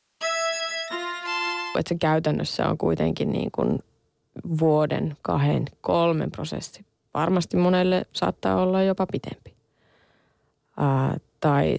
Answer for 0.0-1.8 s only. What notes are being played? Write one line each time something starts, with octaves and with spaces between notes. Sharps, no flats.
E5 G#6
F4 A#6
A5 C6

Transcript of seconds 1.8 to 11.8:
Että se käytännössä on kuitenkin niin kuin vuoden, kahden, kolmen prosessi. Varmasti monelle saattaa olla jopa pitempi. Ää, tai